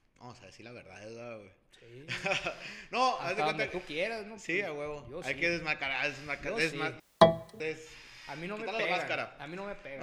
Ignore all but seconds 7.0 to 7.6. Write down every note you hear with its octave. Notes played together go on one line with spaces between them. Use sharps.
E3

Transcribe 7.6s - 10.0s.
des- A mí no me pega. A mí no me pega.